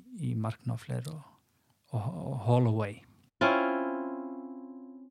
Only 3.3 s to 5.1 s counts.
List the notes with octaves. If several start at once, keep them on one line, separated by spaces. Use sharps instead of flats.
C4 C#4 E4 F4